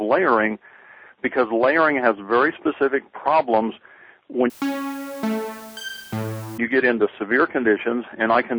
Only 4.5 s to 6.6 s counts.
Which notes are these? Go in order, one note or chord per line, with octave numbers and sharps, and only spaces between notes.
C#4
A3
G6
A2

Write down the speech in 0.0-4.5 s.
layering because layering has very specific problems when